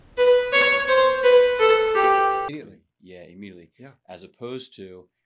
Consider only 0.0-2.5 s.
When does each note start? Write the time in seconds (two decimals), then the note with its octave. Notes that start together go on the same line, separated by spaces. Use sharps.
0.17 B4
0.53 C#5
0.88 C5
1.23 B4
1.59 A4
1.95 G4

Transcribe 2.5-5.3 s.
Immediately. Yeah, immediately. Yeah. As opposed to